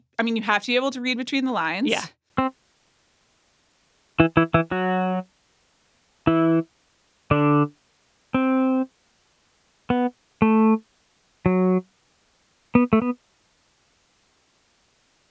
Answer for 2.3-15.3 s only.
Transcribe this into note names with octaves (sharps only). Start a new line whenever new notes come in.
C4
E3 E4
E3 E4
E3 E4
F#3 F#4
E3 E4
D3 D4
C4
B3
A3
F#3
B3
A3
B3